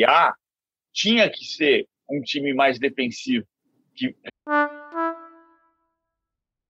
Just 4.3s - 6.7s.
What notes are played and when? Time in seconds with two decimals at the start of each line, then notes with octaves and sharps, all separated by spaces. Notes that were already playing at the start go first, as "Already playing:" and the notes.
4.49 D4
4.95 E4